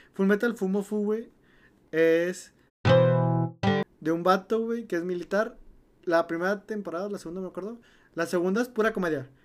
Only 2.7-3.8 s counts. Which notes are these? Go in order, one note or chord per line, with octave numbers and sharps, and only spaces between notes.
B2 E3 C5
D3 G3